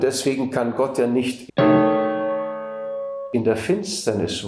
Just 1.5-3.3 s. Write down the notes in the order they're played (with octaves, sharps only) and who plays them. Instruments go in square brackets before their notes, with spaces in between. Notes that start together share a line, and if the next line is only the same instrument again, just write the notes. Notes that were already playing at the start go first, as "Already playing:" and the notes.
[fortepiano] D#3 A3 [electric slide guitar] C#5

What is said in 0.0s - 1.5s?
deswegen kann Gott ja nicht